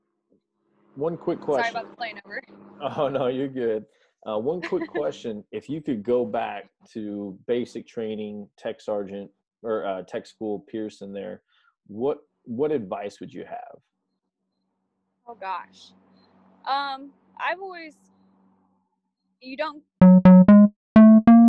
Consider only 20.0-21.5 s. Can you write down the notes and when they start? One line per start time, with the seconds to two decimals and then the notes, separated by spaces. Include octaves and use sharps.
20.01 F#3
20.25 F#3
20.48 G#3
20.96 A3
21.27 A#3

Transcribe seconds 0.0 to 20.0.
one quick question. Sorry about the plane over. Oh no, you're good. Uh, one quick question: If you could go back to basic training, tech sergeant or uh, tech school Pierson, there, what what advice would you have? Oh gosh, um, I've always you don't